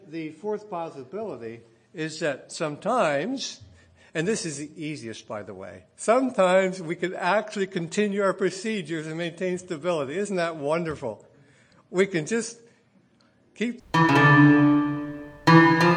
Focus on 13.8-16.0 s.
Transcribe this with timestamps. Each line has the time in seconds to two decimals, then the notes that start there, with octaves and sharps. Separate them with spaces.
13.94 E3
14.09 C#3
14.15 D3
15.47 E3
15.81 F3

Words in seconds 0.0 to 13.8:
the fourth possibility is that sometimes and this is the easiest, by the way. Sometimes we can actually continue our procedures and maintain stability. Isn't that wonderful? We can just keep